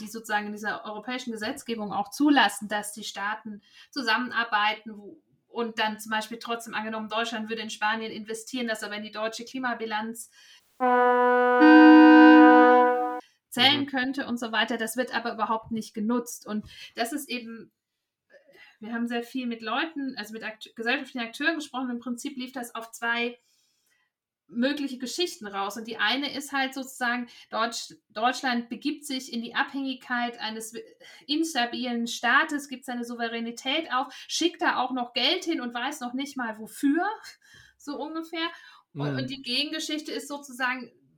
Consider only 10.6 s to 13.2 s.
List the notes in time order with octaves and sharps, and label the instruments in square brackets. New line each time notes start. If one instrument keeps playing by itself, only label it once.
[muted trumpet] B3
[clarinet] D#4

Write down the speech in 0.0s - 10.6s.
die sozusagen in dieser europäischen Gesetzgebung auch zulassen, dass die Staaten zusammenarbeiten, wo, und dann zum Beispiel trotzdem angenommen, Deutschland würde in Spanien investieren, das aber in die deutsche Klimabilanz